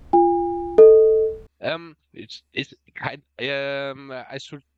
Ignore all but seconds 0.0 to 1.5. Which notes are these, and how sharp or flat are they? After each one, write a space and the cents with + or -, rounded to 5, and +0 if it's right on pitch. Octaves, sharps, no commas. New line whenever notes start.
F4 -20 G#5 -45
A4 +0 D#5 +0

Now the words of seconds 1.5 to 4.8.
Ähm, ist, kein, ähm, als du